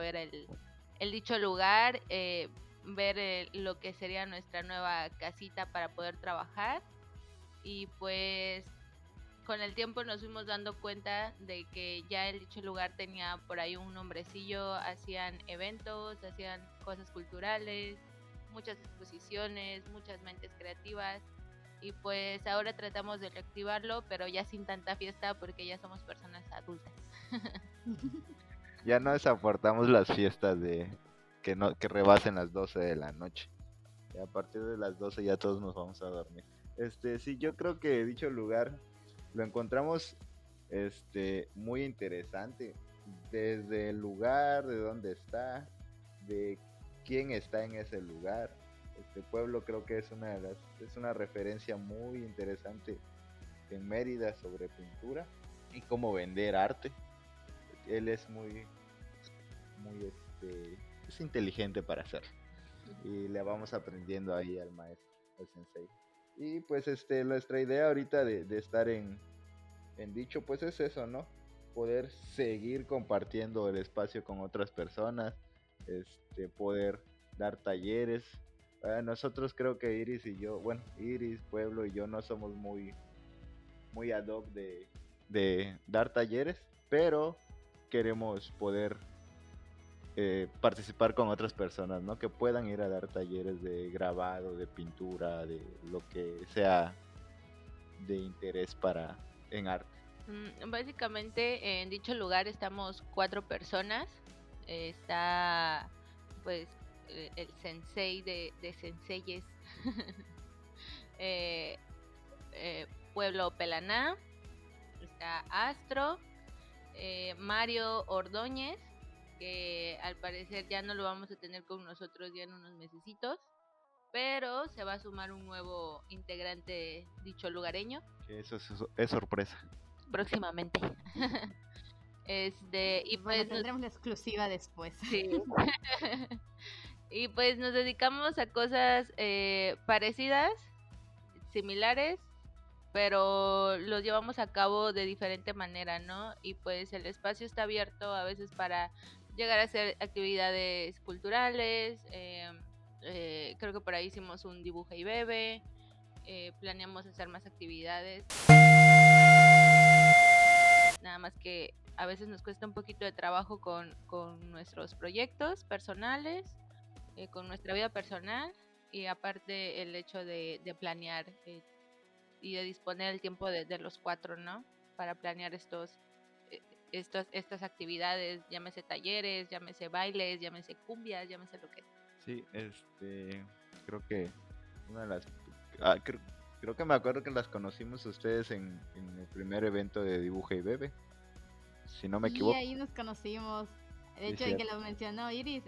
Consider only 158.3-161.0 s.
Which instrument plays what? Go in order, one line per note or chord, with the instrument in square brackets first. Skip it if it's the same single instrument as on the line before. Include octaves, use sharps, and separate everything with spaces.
[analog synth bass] D#3 [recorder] F5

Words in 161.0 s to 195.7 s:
nada más que a veces nos cuesta un poquito de trabajo con, con nuestros proyectos personales, eh, con nuestra vida personal y aparte el hecho de, de planear eh, y de disponer el tiempo de, de los cuatro, ¿no? Para planear estos, eh, estos, estas actividades, llámese talleres, llámese bailes, llámese cumbias, llámese lo que Sí, este, creo que una de las, ah, creo, creo que me acuerdo que las conocimos ustedes en, en el primer evento de Dibuja y Bebe, si no me Y equivoco. ahí nos conocimos. De Sí, hecho, en que lo mencionó Iris,